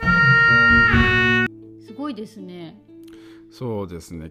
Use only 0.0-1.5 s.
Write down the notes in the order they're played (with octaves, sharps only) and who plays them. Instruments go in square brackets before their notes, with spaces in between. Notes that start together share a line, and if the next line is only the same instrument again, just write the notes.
[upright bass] F3 [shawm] A#4
[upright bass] B2
A#2
A#2
[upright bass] A#2 [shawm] F#4